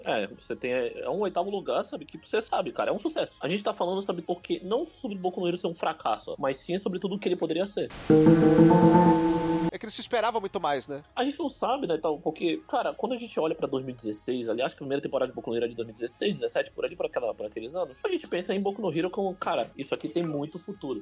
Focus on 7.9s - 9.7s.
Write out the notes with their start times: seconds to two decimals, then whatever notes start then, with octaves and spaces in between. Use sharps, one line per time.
8.10 D#3
8.26 E3
8.42 D#3
8.58 E3
8.70 F3
8.82 E3
8.94 F3
9.06 E3